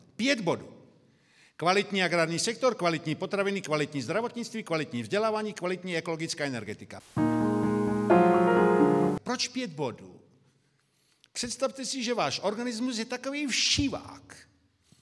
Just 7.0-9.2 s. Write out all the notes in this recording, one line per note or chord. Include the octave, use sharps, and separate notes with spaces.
A#2 D#4
G#3
G#3
G#3
F3 F#3 F4
F#3
A#4
F#3 G#3 G#4
D3
F#3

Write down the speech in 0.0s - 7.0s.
Pět bodů. Kvalitní agrární sektor, kvalitní potraviny, kvalitní zdravotnictví, kvalitní vzdělávání, kvalitní ekologická energetika.